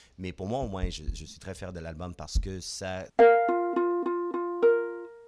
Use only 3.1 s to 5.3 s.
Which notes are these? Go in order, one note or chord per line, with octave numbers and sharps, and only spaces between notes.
A#4 F5
F4
F4
F4
F4
A#4